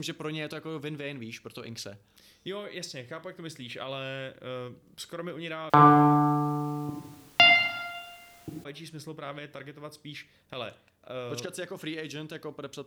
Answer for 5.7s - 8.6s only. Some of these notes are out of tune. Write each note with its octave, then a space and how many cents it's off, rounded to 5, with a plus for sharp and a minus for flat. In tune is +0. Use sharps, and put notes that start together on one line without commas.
D3 +5
F5 -5